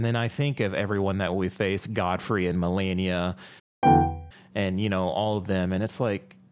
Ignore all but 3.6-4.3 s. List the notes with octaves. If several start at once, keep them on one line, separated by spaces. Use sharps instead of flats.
E2 D3 F#3 B3 G5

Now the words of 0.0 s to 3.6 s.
And then I think of everyone that we face, Godfrey and Malenia,